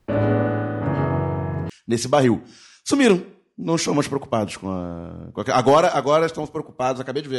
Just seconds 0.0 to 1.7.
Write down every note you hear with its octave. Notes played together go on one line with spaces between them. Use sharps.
A1 A2 G#3 B3 D4
F#2 C#3 E3
C#3